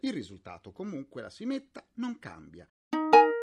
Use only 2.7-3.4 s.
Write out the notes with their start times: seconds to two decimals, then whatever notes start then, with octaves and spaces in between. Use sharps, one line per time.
2.93 D#4
3.13 A#4 G#5